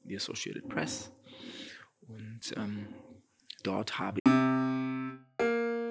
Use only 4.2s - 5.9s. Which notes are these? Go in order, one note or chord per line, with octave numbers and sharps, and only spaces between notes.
C3
A#3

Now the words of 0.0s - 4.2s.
die Associated Press. Und ähm, dort habe